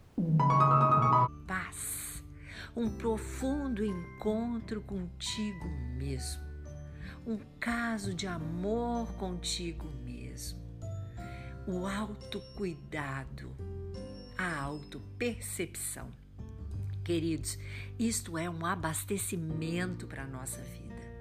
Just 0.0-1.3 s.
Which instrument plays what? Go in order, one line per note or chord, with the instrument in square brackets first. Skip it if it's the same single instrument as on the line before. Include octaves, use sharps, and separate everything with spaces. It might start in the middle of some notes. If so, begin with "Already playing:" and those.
[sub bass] E3
D#3
[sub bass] C#3 [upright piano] B5
[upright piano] C#6
D#6
E6
D#6
D#6
[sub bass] A2
[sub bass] B2 [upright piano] C#6
[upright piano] B5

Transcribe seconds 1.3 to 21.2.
paz. Um profundo encontro contigo mesmo. Um caso de amor contigo mesmo. O autocuidado, a autopercepção. Queridos, isto é um abastecimento para a nossa vida.